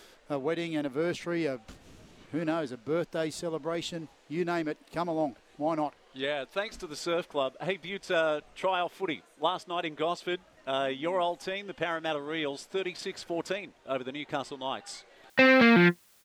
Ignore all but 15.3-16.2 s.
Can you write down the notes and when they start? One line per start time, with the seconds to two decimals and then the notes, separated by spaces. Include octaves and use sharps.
15.39 C4
15.61 A#3
15.76 F3